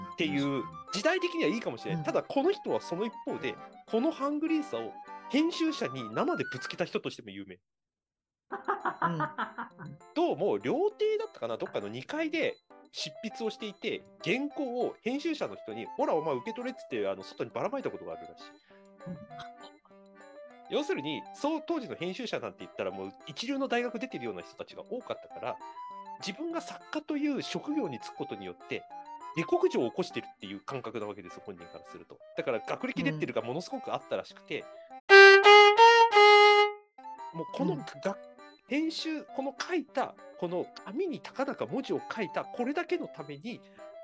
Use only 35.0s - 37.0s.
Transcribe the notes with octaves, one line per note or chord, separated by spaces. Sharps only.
G4
G#4
A#4
G#4